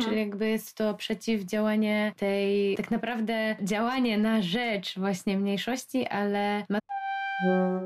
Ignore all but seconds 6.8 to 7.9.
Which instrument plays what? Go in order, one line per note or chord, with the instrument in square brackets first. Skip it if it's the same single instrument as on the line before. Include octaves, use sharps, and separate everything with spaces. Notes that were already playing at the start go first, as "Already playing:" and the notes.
[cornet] G5
[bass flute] F#3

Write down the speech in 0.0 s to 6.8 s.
Czyli jakby jest to przeciwdziałanie tej, tak naprawdę działanie na rzecz właśnie mniejszości, ale ma